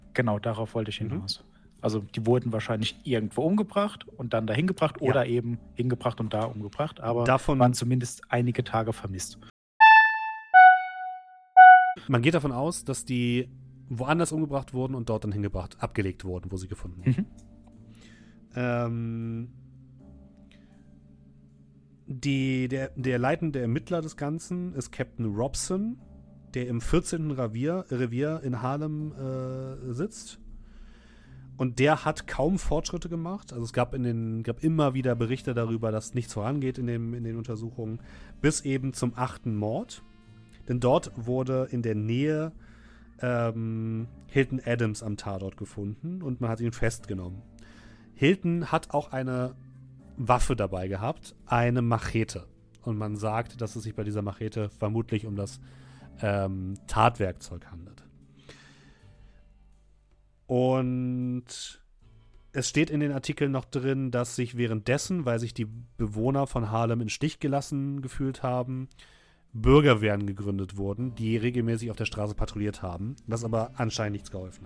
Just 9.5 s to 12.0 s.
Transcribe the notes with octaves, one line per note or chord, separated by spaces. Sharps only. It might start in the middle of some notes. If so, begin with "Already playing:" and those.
A5
F#5
F#5